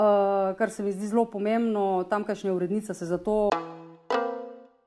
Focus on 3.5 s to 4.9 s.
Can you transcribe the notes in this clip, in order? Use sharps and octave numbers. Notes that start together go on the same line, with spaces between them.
E3
A#3 C4 B4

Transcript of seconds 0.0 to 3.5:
kar se mi zdi zelo pomembno, tamkajšnja urednica se za to